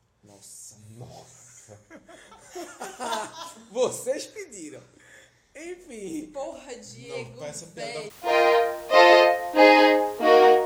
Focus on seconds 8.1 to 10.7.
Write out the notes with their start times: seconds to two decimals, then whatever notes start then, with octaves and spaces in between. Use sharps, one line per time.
8.26 F4 A#4 D#5 G5
8.91 F4 A4 C5 D#5
9.56 D#4 G#4 C5
10.21 A#3 D#4 F#4 A#4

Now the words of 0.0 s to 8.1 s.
Nossa. Nossa. Vocês pediram. Enfim. Porra, Diego, Não, com essa piada véi.